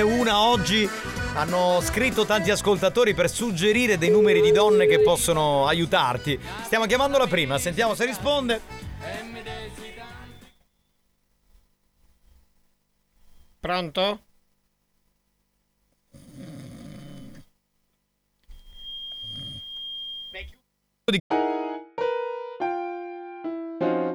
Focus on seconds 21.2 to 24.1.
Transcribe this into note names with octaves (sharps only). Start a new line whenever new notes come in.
D#4 E4 G#4 A#4 F#5 G#5
A#4 B4
F4 G5
E4
F3 C4 C#4 D#4 F4 F#4